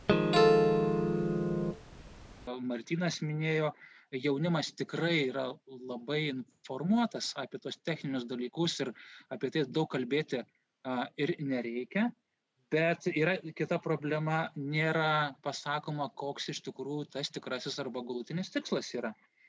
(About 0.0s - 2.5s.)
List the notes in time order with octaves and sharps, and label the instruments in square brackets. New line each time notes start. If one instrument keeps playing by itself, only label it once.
[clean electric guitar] D#3 F3 G#3
[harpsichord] F4 A4